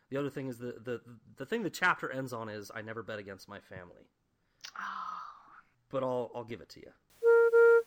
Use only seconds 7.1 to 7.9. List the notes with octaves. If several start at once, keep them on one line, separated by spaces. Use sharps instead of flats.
A#4
A#4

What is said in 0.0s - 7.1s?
The other thing is the, the the thing the chapter ends on is I never bet against my family. Oh. But I'll I'll give it to you.